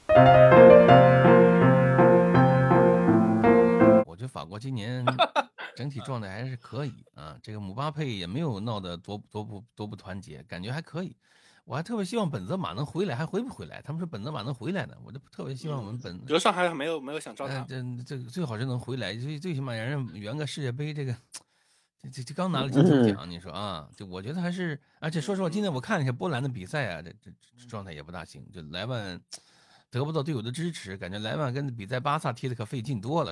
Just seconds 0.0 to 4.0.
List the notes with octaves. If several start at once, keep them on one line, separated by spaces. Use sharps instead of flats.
D#5
C3 F5
F5
D#5
F3 A#3 C5
D5
C3 F5
F3 A#3
C3
F3 A#3
C3 G5
F3 A#3
A2
F3 A#3
A2 C5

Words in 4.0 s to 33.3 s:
我觉得法国今年整体状态还是可以啊。这个姆巴佩也没有闹得多多不多不团结，感觉还可以。我还特别希望本泽马能回来，还回不回来？他们说本泽马能回来呢，我就特别希望我们本德尚还没有没有想招他。这这最好是能回来，最最起码让人圆个世界杯这个。这这刚拿了金球奖，你说啊？就我觉得还是，而且说实话，今天我看了一下波兰的比赛啊，这这状态也不大行。就莱万得不到队友的支持，感觉莱万跟比在巴萨踢的可费劲多了。